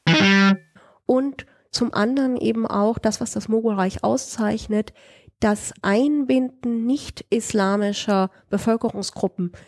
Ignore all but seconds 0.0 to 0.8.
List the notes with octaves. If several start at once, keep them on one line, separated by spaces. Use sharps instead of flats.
E3
D#4
G3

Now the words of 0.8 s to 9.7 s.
und zum anderen eben auch das, was das Mogulreich auszeichnet, das Einbinden nicht-islamischer Bevölkerungsgruppen